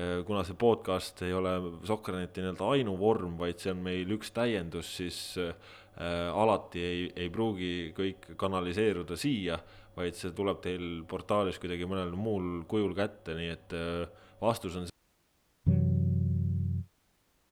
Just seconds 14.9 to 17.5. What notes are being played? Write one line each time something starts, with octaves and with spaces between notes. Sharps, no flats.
F#2 C3 E3 F#3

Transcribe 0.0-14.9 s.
kuna see podcast ei ole Sokkerneti nii-öelda ainuvorm, vaid see on meil üks täiendus, siis äh, alati ei, ei pruugi kõik kanaliseeruda siia, vaid see tuleb teil portaalis kuidagi mõnel muul kujul kätte, nii et äh, vastus on